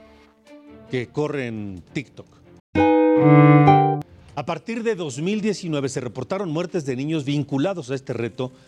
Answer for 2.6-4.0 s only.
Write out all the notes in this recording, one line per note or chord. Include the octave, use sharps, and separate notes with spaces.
D#4 B4 G#5
D3
G4 A#4 G5